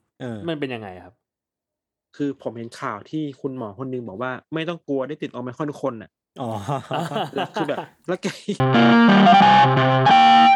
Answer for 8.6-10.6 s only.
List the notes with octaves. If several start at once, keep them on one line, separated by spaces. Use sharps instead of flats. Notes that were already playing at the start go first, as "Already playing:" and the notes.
Already playing: C3
A#3
G3
F5
G5
C3 G#5
C3
G#5
A#3 G5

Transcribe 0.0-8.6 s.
เออมันเป็นยังไงครับคือผมเห็นข่าวที่คุณหมอคนหนึงบอกว่า ไม่ต้องกลัวได้ติดโอไมครอนทุกคนน่ะอ๋อแล้วคือแบบ แล้วแก